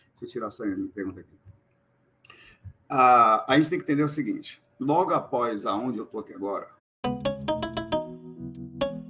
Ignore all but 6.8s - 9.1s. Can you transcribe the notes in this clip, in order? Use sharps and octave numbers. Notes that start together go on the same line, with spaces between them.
D#2 C#3 G#3 B3
C#4
E2 B2 A3 D#4
E4
E4
E3 B3 D#4 F#4
D#2 C#3 F#3 B3 E4
E3 G#3 B3 C#4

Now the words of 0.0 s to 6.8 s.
Deixa eu tirar só a pergunta aqui. Ah, a gente tem que entender o seguinte: logo após aonde eu estou aqui agora,